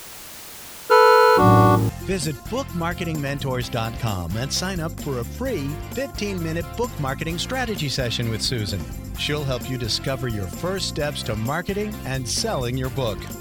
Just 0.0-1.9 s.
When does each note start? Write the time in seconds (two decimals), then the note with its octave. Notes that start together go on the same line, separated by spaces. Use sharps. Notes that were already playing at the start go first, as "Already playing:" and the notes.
0.90 A4 B4 F6
1.38 A1 F#2 A2 D4 F#4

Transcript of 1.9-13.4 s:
Visit bookmarketingmentors.com and sign up for a free 15 minute book marketing strategy session with Susan. She'll help you discover your first steps to marketing and selling your book.